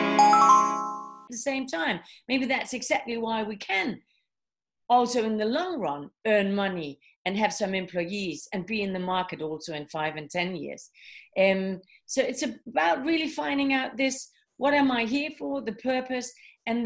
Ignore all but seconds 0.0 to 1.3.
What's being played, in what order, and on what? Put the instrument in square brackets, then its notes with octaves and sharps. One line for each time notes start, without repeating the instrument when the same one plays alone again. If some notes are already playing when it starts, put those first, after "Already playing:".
Already playing: [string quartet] F3 G#3 C#4 E4
[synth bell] G#5
E6
C#6
C6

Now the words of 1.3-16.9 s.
the same time. Maybe that's exactly why we can also, in the long run, earn money and have some employees and be in the market also in five and 10 years. Um, so it's about really finding out this what am I here for, the purpose, and